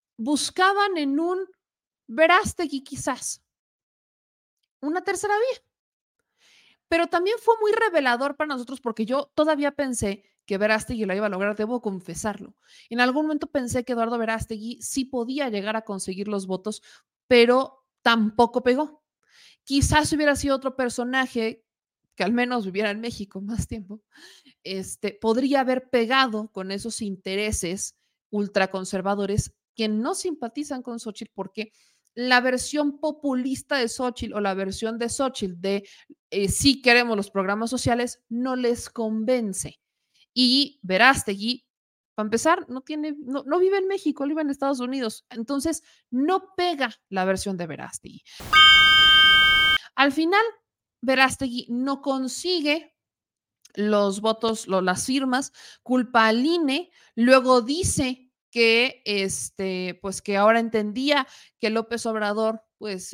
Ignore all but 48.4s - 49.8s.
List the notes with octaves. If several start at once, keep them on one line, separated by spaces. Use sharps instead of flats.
D#6 G6 C#7 G7